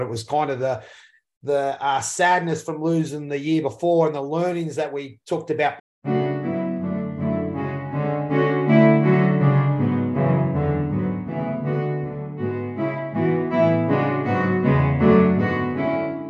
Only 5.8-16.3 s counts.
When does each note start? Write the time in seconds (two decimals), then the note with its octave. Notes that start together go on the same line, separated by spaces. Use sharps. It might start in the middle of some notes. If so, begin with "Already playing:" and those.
6.05 C#3 F#3 A3 D4 F#4
6.43 G#2 F#3 B3 E4
6.79 F#2 D3 A3 D4
7.17 F#2 D3 A3 E4
7.53 C#3 G#3 C#4 F#4
7.91 D3 G#3 C#4
8.29 D3 G#3 C#4 F#4
8.66 D3 A3 E4
9.03 D3 F#3 C#4 F#4
9.40 C#3 G#3 D4
9.78 G#2 F#3 B3
10.15 F#2 C#3 E3
10.53 E2 D3 F#3
10.90 G#2 F#3 B3
11.26 D2 C#3 E3 B3 E4
11.64 D3 G#3 B3 F#4
12.01 D2 D3 F#3
12.38 G#2 G#3 B3 F#4
12.76 C#3 G#3 C#4 E4
13.13 G#2 E3 B3 F#4
13.50 A2 E3 B3 E4
13.88 C#3 G#3 D4 F#4
14.25 G#2 F#3 B3 F#4
14.62 E2 C#3 G#3 B3
14.99 F#2 D3 F#3 A3 D4
15.37 G#2 G#3 B3 F#4
15.74 D3 G#3 C#4 E4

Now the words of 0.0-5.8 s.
It was kind of the the uh, sadness from losing the year before and the learnings that we talked about